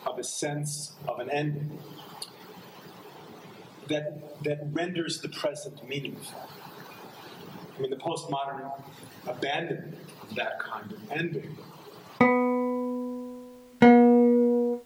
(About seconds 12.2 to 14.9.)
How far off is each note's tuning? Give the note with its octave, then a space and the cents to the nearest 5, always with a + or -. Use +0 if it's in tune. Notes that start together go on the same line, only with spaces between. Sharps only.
B3 +10
B3 -45